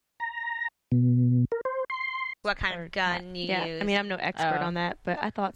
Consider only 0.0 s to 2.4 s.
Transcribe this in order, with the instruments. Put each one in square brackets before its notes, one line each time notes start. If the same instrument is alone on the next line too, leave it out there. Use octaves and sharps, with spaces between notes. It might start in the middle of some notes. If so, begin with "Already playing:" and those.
[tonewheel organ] A#5
B2
A#4
C5
C6